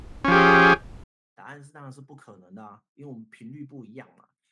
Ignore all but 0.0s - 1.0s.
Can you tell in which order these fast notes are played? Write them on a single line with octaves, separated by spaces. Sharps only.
C#4 F3 G4 G#4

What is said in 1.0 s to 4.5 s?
答案是当然是不可能的啊，因为我们频率不一样嘛。